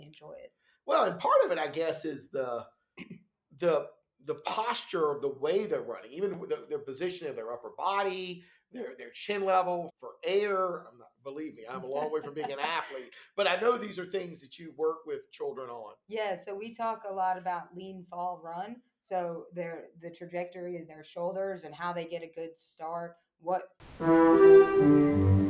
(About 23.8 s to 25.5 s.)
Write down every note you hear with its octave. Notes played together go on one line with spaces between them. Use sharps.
E3
G4
D3
G2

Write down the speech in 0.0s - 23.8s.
enjoy it. Well and part of it i guess is the the the posture of the way they're running, even the, their position of their upper body, their their chin level for air. I'm not, believe me, I'm a long way from being an athlete, but I know these are things that you work with children on. Yeah, so we talk a lot about lean, fall, run. So their the trajectory of their shoulders and how they get a good start, what